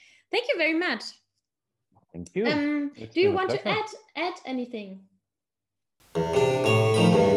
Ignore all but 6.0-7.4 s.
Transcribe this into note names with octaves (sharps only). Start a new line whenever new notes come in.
E2
C3 D4
A2 C#5
D#3 F3 B5
E2 G2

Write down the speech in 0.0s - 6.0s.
Thank you very much. Thank you. Um, do you want to add add anything?